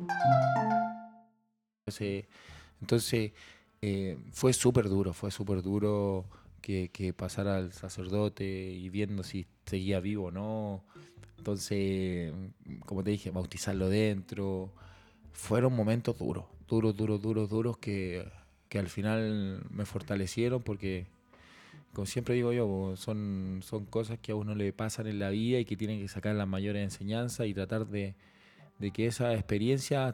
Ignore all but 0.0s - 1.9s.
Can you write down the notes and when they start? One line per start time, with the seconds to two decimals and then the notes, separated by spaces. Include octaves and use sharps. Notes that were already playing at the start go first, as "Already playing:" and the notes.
Already playing: F3
0.09 G5
0.20 C3 F5
0.31 E5
0.42 F5
0.56 A3 A5
0.70 F5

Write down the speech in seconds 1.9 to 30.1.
ese... Entonces eh, fue súper duro, fue súper duro que, que pasara al sacerdote y viendo si seguía vivo o no. Entonces, como te dije, bautizarlo dentro. Fueron momentos duros, duros, duros, duros, duros que que al final me fortalecieron porque, como siempre digo yo, son, son cosas que a uno le pasan en la vida y que tienen que sacar las mayores enseñanzas y tratar de, que esa experiencia